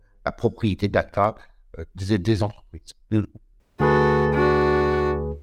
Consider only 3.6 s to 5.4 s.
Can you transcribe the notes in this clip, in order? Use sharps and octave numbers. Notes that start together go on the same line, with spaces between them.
D2 F#4 G#4 A4 B4
D4 F#4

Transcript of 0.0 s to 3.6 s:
la propriété data euh, des, des entreprises.